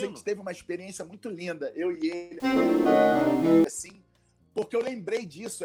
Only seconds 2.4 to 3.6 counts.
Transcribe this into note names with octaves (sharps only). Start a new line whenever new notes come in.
C4
A#2 F#3 A3 C4 D4 E4
D#3 A3 C#4 D#5 F#5
C3 D4 D#4
E3 G#3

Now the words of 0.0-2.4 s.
a gente teve uma experiência muito linda, eu e ele,